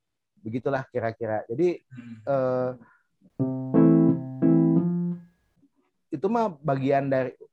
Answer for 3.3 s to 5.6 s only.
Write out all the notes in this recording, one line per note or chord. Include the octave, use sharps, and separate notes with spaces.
C3
E3 A3 C4 E4
C3
E3 A3 C4 E4
F3